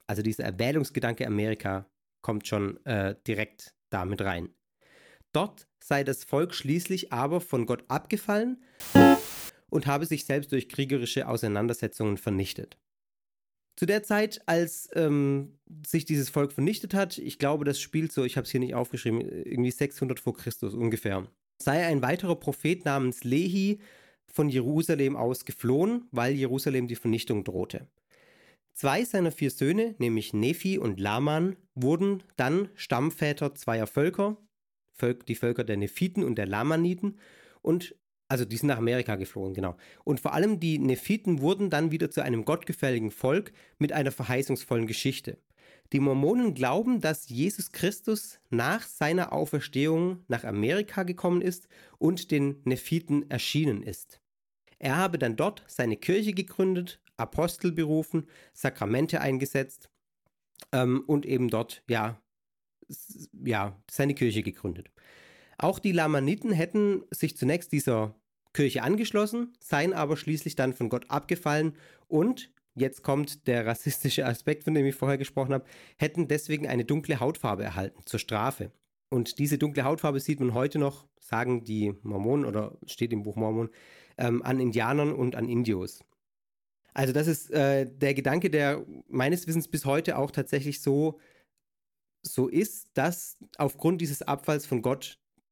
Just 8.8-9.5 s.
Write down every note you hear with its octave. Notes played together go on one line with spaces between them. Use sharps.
C#4 F4 A4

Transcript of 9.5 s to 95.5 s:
und habe sich selbst durch kriegerische Auseinandersetzungen vernichtet. Zu der Zeit, als ähm, sich dieses Volk vernichtet hat, ich glaube, das spielt so, ich habe es hier nicht aufgeschrieben, irgendwie 600 vor Christus ungefähr, sei ein weiterer Prophet namens Lehi von Jerusalem aus geflohen, weil Jerusalem die Vernichtung drohte. Zwei seiner vier Söhne, nämlich Nephi und Laman, wurden dann Stammväter zweier Völker, die Völker der Nephiten und der Lamaniten, und also die sind nach Amerika geflohen, genau. Und vor allem die Nephiten wurden dann wieder zu einem gottgefälligen Volk mit einer verheißungsvollen Geschichte. Die Mormonen glauben, dass Jesus Christus nach seiner Auferstehung nach Amerika gekommen ist und den Nephiten erschienen ist. Er habe dann dort seine Kirche gegründet, Apostel berufen, Sakramente eingesetzt ähm, und eben dort, ja, ja, seine Kirche gegründet. Auch die Lamaniten hätten sich zunächst dieser Kirche angeschlossen, seien aber schließlich dann von Gott abgefallen und, jetzt kommt der rassistische Aspekt, von dem ich vorher gesprochen habe, hätten deswegen eine dunkle Hautfarbe erhalten zur Strafe. Und diese dunkle Hautfarbe sieht man heute noch, sagen die Mormonen oder steht im Buch Mormon, ähm, an Indianern und an Indios. Also das ist äh, der Gedanke, der meines Wissens bis heute auch tatsächlich so, so ist, dass aufgrund dieses Abfalls von Gott